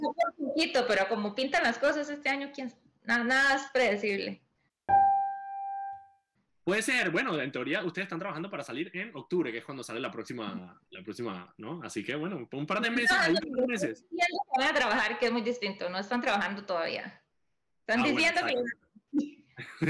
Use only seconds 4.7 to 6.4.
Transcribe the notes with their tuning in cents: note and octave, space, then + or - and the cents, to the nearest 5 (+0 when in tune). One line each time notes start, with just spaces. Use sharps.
G5 +10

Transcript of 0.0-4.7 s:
Un poquito, pero como pintan las cosas este año, ¿quién? Nada, nada es predecible.